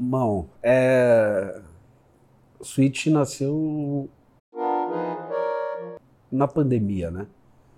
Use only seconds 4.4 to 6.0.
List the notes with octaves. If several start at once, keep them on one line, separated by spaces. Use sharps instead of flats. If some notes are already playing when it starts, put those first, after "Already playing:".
B3 D4 F4 A#4
E3 F3 D#4 F4 G#4 B4
A#4 C#5 D5
F3